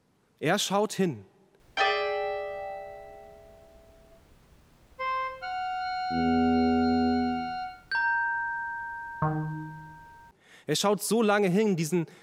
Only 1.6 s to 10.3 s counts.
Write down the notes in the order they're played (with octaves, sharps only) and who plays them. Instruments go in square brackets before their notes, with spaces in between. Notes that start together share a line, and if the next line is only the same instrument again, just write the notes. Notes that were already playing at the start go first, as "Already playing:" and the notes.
[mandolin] G#4 D5 E5 G5
[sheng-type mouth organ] C5 C6
F#5 F6
[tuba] E2
[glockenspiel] A#5 G6
[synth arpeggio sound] D#3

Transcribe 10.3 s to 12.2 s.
Er schaut so lange hin, diesen